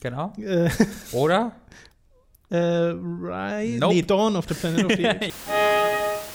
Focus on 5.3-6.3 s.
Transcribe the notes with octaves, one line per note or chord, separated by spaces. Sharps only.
G#4 D#5